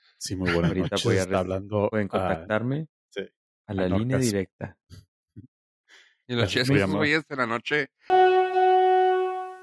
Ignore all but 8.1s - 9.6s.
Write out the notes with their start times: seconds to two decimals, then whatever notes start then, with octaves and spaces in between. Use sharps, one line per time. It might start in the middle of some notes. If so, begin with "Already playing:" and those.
Already playing: F#4
8.53 F#4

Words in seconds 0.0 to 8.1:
Sí, muy buenas Ahorita noches. voy a Está hablando Pueden a- contactarme sí, a la a línea directa. Y los chicos, güeyes de la noche